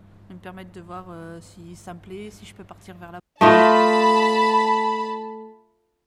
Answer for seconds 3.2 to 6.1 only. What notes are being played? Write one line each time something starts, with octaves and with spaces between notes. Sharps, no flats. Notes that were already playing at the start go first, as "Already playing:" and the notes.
A3 D#4 F4 A5 B5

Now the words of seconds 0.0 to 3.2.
Me permettre de voir euh, si ça me plaît, si je peux partir vers là